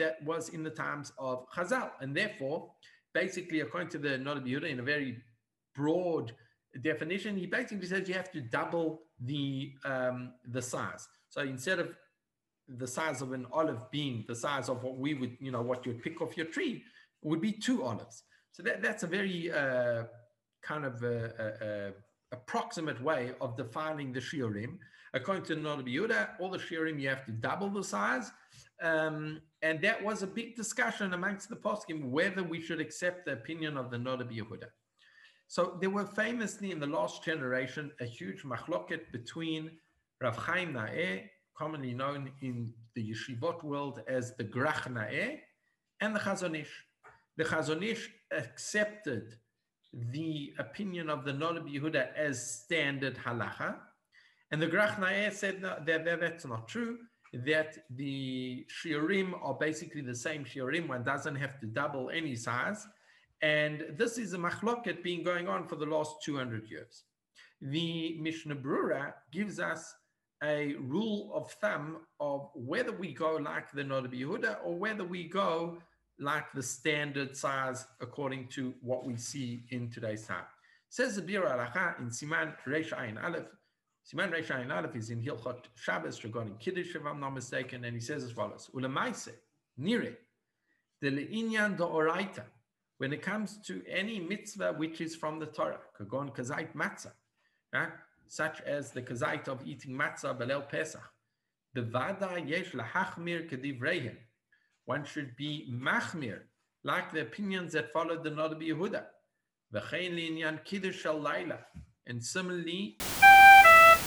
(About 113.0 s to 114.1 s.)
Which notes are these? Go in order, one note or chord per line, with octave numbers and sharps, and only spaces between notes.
G5
E5